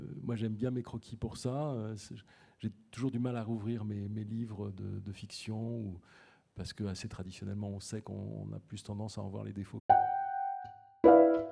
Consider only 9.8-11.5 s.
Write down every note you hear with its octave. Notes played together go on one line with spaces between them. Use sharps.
F#5 G5
E4 B4 D5 F5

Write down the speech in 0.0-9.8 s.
moi j'aime bien mes croquis pour ça. J'ai toujours du mal à rouvrir mes, livres de, fiction, ou, parce que assez traditionnellement on sait qu'on a plus tendance à en voir les défauts